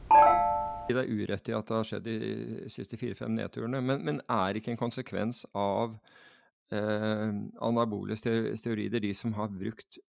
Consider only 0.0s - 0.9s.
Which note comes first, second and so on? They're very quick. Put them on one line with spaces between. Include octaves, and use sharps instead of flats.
A5 D5 G5 E6 F5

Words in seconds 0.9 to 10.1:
gi deg urett i at det har skjedd de siste fire-fem nedturene, men, men er ikke en konsekvens av eh, anabole stero- steroider, de som har brukt